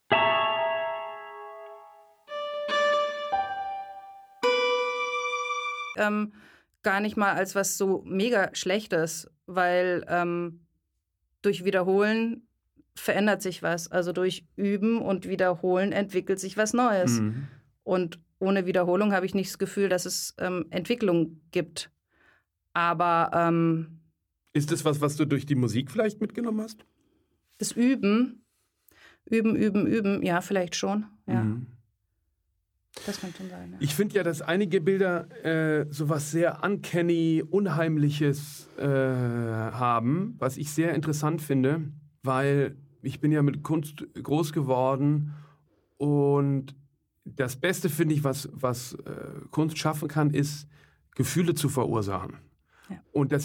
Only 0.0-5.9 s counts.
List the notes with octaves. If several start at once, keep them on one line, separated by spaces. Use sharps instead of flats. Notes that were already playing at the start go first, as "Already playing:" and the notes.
G#4 E5 A5 A#5 C#6
D5
D5
G5
B4 D6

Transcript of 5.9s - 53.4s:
ähm, gar nicht mal als was so mega Schlechtes, weil ähm, durch Wiederholen verändert sich was. Also durch Üben und Wiederholen entwickelt sich was Neues. Mhm. Und ohne Wiederholung habe ich nicht das Gefühl, dass es ähm, Entwicklung gibt. Aber ähm, ist das was, was du durch die Musik vielleicht mitgenommen hast? Das Üben, Üben, Üben, Üben, ja, vielleicht schon. Ja. Mhm. Das kann schon sein. Ja. Ich finde ja, dass einige Bilder äh, sowas sehr uncanny, unheimliches äh, haben, was ich sehr interessant finde, weil ich bin ja mit Kunst groß geworden und das Beste finde ich, was, was äh, Kunst schaffen kann, ist Gefühle zu verursachen. Ja. Und das